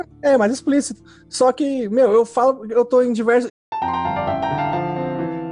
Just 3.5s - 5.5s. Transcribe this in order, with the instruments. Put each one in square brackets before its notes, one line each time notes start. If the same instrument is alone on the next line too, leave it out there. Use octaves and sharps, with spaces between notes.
[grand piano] A5
F2 G5 A#5
C6
G5 A#5
G1 F5 A5
D5 F5
A1 E5 G5
G5 A#5
D3
F5 A5
F3 F5 A5
C4
E3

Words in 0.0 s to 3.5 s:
é mais explícito. Só que, meu, eu falo, eu tô em diversos.